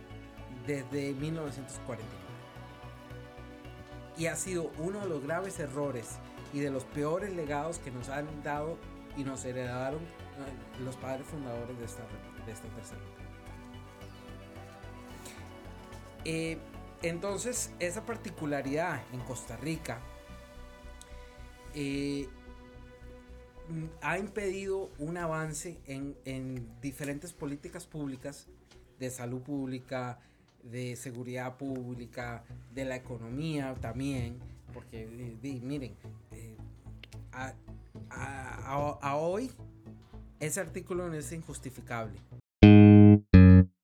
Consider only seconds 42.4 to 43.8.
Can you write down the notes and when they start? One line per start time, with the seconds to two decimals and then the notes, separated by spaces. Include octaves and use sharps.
42.63 G#2
43.34 F#2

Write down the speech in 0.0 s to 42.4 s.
desde 1949. Y ha sido uno de los graves errores y de los peores legados que nos han dado y nos heredaron eh, los padres fundadores de esta, de esta tercera. Eh, entonces, esa particularidad en Costa Rica eh, ha impedido un avance en, en diferentes políticas públicas de salud pública, de seguridad pública, de la economía también, porque miren, eh, a, hoy ese artículo es injustificable.